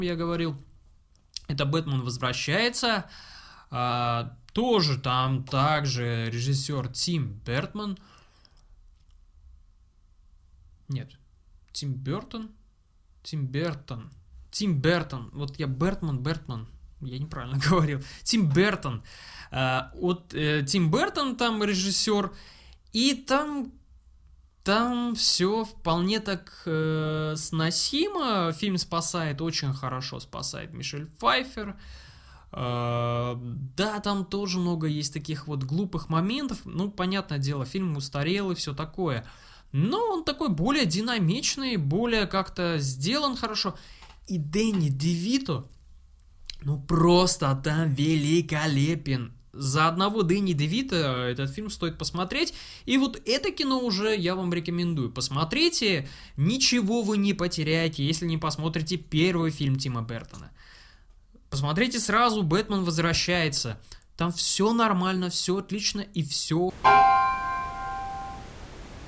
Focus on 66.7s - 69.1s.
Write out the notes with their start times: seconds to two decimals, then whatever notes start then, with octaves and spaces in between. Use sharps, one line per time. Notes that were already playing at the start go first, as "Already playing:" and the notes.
66.84 F5 G5 C6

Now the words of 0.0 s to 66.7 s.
я говорил, это «Бэтмен возвращается», а, тоже там также режиссер Тим Бертман– нет. Тим Бертон? Тим Бертон. Тим Бертон. Вот я Бертман, Бертман. Я неправильно говорил. Тим Бертон. А, вот э, Тим Бертон там режиссер. И там там все вполне так э, сносимо. Фильм спасает, очень хорошо спасает Мишель Пфайфер. Э, да, там тоже много есть таких вот глупых моментов. Ну, понятное дело, фильм устарел и все такое. Но он такой более динамичный, более как-то сделан хорошо. И Дэнни Девито, ну просто там великолепен. За одного Дэнни Девита этот фильм стоит посмотреть. И вот это кино уже я вам рекомендую. Посмотрите, ничего вы не потеряете, если не посмотрите первый фильм Тима Бертона. Посмотрите сразу «Бэтмен возвращается». Там все нормально, все отлично и все